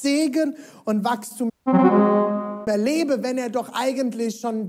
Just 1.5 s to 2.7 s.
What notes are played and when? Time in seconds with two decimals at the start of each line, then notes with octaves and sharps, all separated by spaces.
1.67 C4
1.73 F#3
1.78 C4
1.84 F#4
1.89 G#3